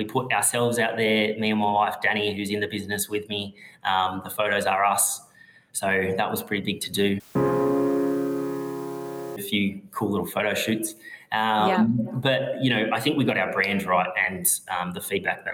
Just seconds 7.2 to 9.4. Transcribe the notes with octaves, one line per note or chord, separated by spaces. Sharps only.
C#3 F3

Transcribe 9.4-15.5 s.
A few cool little photo shoots. Um, yeah. But you know, I think we got our brand right, and um, the feedback that